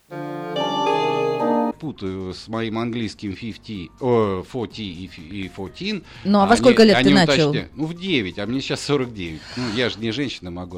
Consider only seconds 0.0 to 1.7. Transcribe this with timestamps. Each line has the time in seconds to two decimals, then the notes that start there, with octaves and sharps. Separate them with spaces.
0.11 D3 F3
0.56 G3 C#4 D4 D5
0.86 C3 D#3 G#4 A#4
1.40 A#3 D4 D#4